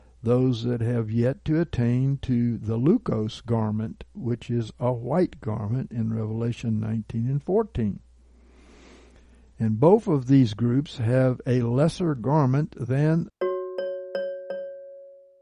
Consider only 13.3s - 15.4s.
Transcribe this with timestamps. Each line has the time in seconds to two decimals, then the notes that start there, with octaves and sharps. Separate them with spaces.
13.41 F#4 C#5
13.78 C#5
14.15 C#5
14.50 C#5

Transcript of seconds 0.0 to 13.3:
those that have yet to attain to the leukos garment, which is a white garment in Revelation 19 and 14. And both of these groups have a lesser garment than